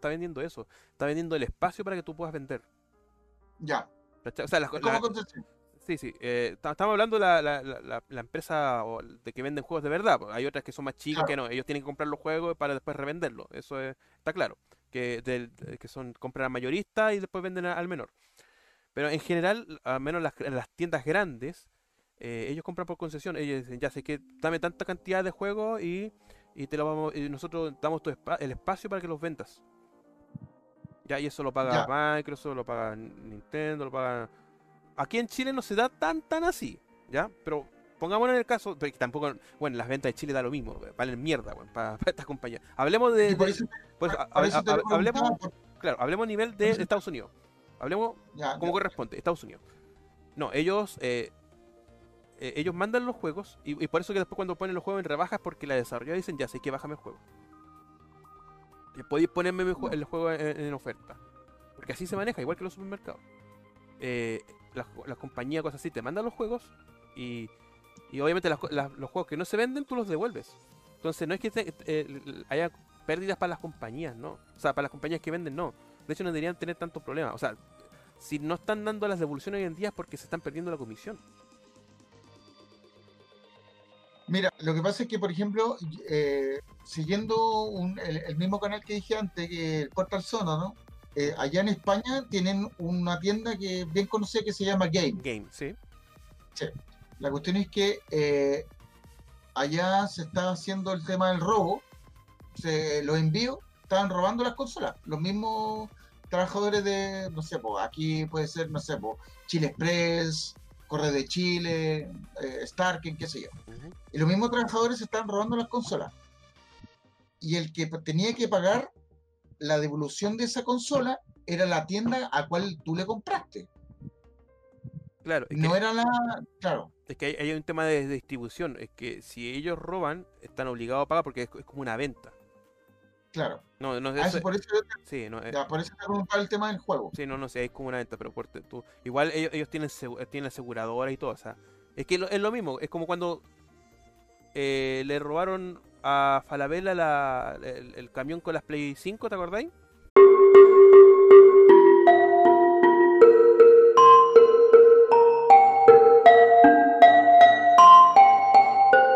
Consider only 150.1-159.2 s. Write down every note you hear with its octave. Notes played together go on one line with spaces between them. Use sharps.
G4
G4
G4
G4
F4
F5
F4
F4
A#4
A#4
C6
A#4
A#4
A#5
G5
A#4
F5
D4
F5
F5
C6
G5
G5
C5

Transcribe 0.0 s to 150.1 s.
está vendiendo eso, está vendiendo el espacio para que tú puedas vender. Ya. O sea, las, ¿Cómo concesión? Sí, sí. Eh, estamos hablando de la, la, la, la, empresa de que venden juegos de verdad. Hay otras que son más chicas Claro. que no. Ellos tienen que comprar los juegos para después revenderlos. Eso es- está claro. Que, del- que son compran al mayorista y después venden al menor. Pero en general, al menos las, en las tiendas grandes, eh, ellos compran por concesión. Ellos dicen, ya sé que dame tanta cantidad de juegos y, y te lo vamos, y nosotros damos tu espa- el espacio para que los vendas. Ya, y eso lo paga Microsoft, lo paga Nintendo, lo paga. Aquí en Chile no se da tan tan así, ¿ya? Pero pongámonos en el caso, tampoco, bueno, las ventas de Chile da lo mismo, valen mierda, bueno, para, estas compañías. Hablemos de, por eso, pues, a- a- a- hablemos, claro, hablemos a nivel de Estados Unidos. Hablemos ya, como corresponde, Estados Unidos. No, ellos eh, eh, ellos mandan los juegos y, y por eso que después cuando ponen los juegos en rebajas porque la desarrolladora dicen ya sé que bájame el juego. Y podéis ponerme mi el juego en, en oferta. Porque así se maneja, igual que los supermercados. Eh, las, compañías, cosas así, te mandan los juegos y, y obviamente las co- las- los juegos que no se venden tú los devuelves. Entonces no es que te- eh, haya pérdidas para las compañías, no. O sea, para las compañías que venden, no. De hecho no deberían tener tantos problemas. O sea, si no están dando las devoluciones hoy en día es porque se están perdiendo la comisión. Mira, lo que pasa es que, por ejemplo, eh, siguiendo un- el, el mismo canal que dije antes, que el Portal Sono, ¿no? Eh, allá en España tienen una tienda que bien conocida que se llama Game. Game, ¿sí? La cuestión es que eh, allá se está haciendo el tema del robo, se, los envíos, estaban robando las consolas. Los mismos trabajadores de, no sé, po, aquí puede ser, no sé, po, Chile Express, Correo de Chile, eh, Starken, qué sé yo. Y los mismos trabajadores estaban robando las consolas. Y el que tenía que pagar la devolución de esa consola era la tienda a cual tú le compraste. Claro, es No era la. Claro, es que hay, hay un tema de, de distribución. Es que si ellos roban, están obligados a pagar porque es, es como una venta. Claro. No, no, Ah, eso- eso por eso sí, no, eh, Ya, por eso te preguntaba el tema del juego. sí, no, no sé, es como una venta, pero por, tú, igual ellos, ellos tienen, segu- tienen aseguradora y todo, o sea, es que lo- es lo mismo, es como cuando eh, le robaron a Falabella la, el, el camión con las Play 5, ¿te acordáis?